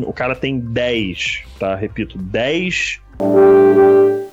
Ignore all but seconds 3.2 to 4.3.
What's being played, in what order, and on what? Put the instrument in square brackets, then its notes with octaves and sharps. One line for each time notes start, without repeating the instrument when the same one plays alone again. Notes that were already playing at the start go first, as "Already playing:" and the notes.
Already playing: [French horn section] A2 G3 D4
G4
G4